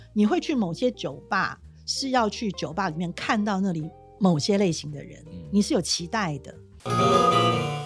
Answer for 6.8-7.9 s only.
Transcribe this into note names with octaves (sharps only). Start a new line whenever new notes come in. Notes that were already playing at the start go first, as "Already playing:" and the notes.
A#1 G#4
C3 F#3 A#3
F3 B3 G#4
A#2 E3 F3 B5
D3